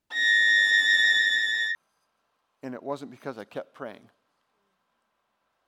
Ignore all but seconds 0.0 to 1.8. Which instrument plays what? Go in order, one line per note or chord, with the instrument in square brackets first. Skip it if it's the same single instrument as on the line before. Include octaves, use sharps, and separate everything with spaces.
[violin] A6 A#6